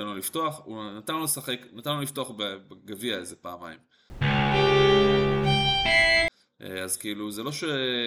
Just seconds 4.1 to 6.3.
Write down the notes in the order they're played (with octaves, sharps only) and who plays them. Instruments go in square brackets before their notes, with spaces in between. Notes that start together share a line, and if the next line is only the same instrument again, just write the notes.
[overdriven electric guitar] C#2
[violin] G4
G5
[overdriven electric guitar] E4 [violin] C7